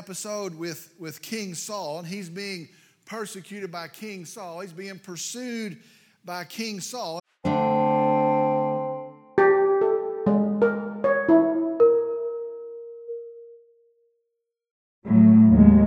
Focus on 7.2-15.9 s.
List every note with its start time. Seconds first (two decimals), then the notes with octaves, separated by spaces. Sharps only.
7.45 D3 A3 C4 D4 A5
9.38 G4
9.81 A4
10.27 G#3
10.62 A#4
11.04 C#5
11.29 E4
11.80 A#4
15.05 A2 F#3
15.51 D#2 G#3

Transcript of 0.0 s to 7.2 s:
episode with, with King Saul and he's being persecuted by King Saul. He's being pursued by King Saul.